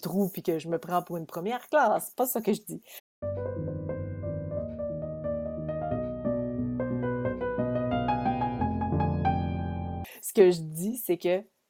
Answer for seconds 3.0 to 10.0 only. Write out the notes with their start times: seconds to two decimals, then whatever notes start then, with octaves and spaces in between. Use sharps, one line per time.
3.22 G1 D5
3.37 B4
3.46 C5
3.56 F2 D#3
3.68 C5
3.89 G1 C5
4.23 F2 D#3 D5
4.51 D5
4.57 D#2 D#5
4.79 D5
4.90 D#3
5.02 D#5
5.24 D#2 D5
5.45 D#5
5.57 D#3
5.69 D#5
5.81 F5
5.91 B1 D#5
6.25 B2 D5
6.58 B1
6.80 C5
6.90 B2
7.03 B4
7.25 B1 C5
7.41 B4
7.58 B2 D#5
7.75 D#5
7.91 B1 F5
8.08 G#5
8.25 B2 G5
8.41 G#5
8.58 F1 G#5
8.81 G#5
8.92 F2 D3 F3
9.00 G#5
9.25 F1 G5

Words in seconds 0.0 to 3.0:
trou puis que je me prends pour une première classe. Pas ça que je dis.